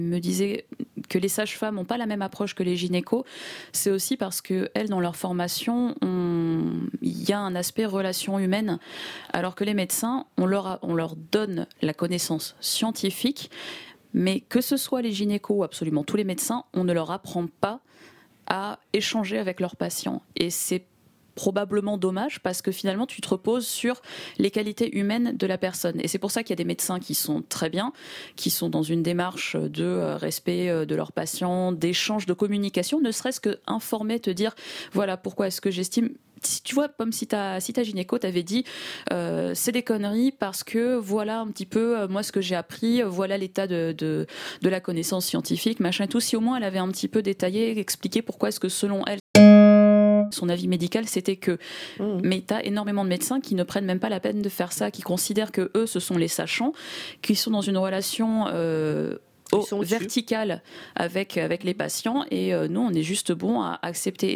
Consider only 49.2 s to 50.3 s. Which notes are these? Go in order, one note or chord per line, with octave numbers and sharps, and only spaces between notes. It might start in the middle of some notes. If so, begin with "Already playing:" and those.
G#3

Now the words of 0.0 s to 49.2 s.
me disait que les sages-femmes n'ont pas la même approche que les gynécos, c'est aussi parce que elles, dans leur formation, on- il y a un aspect relation humaine, alors que les médecins, on leur, a- on leur donne la connaissance scientifique, mais que ce soit les gynécos ou absolument tous les médecins, on ne leur apprend pas à échanger avec leurs patients. Et c'est probablement dommage parce que finalement tu te reposes sur les qualités humaines de la personne. Et c'est pour ça qu'il y a des médecins qui sont très bien, qui sont dans une démarche de euh, respect euh, de leurs patients, d'échange, de communication, ne serait-ce que informer, te dire voilà pourquoi est-ce que j'estime si tu vois, comme si ta, si ta gynéco t'avait dit, euh, c'est des conneries parce que voilà un petit peu euh, moi ce que j'ai appris, euh, voilà l'état de, de, de la connaissance scientifique, machin et tout. Si au moins elle avait un petit peu détaillé, expliqué pourquoi est-ce que selon elle